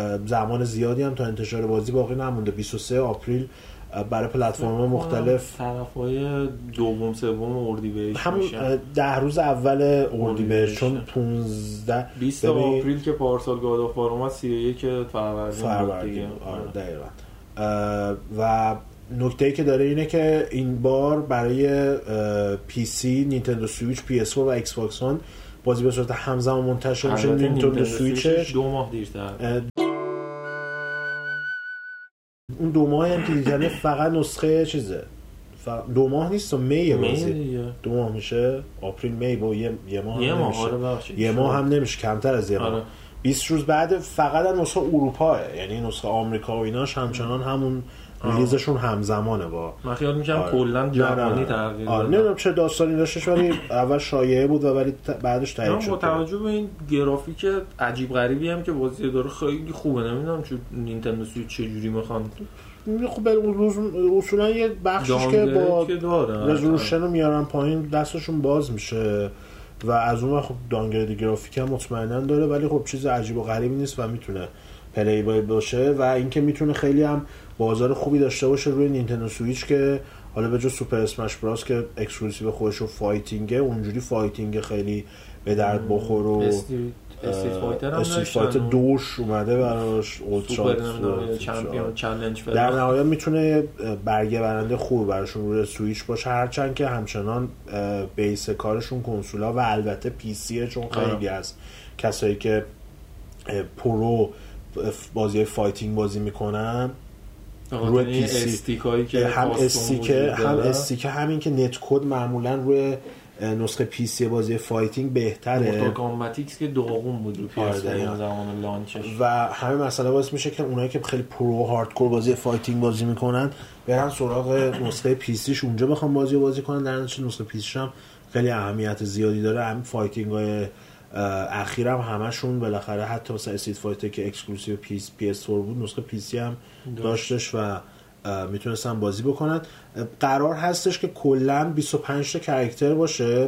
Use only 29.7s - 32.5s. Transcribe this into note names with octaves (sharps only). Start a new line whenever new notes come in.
D3 E4 F#4 C6
F#6